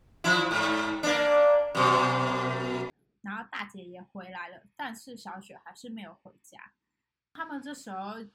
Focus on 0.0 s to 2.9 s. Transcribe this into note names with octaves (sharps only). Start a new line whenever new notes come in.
F3 E4
G#2
A#3 D4
F#2 B2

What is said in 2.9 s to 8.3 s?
然后大姐也回来了，但是小雪还是没有回家。他们这时候